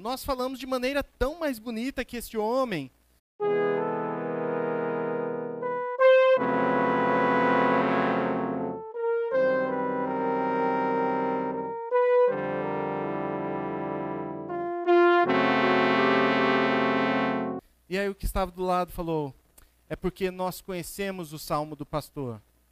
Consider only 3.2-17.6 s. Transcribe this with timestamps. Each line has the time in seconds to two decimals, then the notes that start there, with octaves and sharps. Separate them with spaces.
3.41 C3 E3 G#3 B3 G#4
3.78 A4
4.15 A#4
5.63 B4
5.99 C5
6.37 F2 C#3 F#3 A3 C4 B4
7.85 B4
8.21 A#4
8.58 A4
8.95 A#4
9.32 F#2 D#3 G3 C4 C5
9.69 B4
10.06 A#4
11.54 A#4
11.91 B4
12.28 F2 D3 G3 C5
12.65 A#4
13.02 E4
14.50 F4
14.87 F4
15.23 F#2 C#3 F#3 A3 C4 F#4
15.60 F#4
15.97 G4
16.34 G4
16.70 G4
17.08 F#4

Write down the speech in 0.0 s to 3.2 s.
Nós falamos de maneira tão mais bonita que este homem.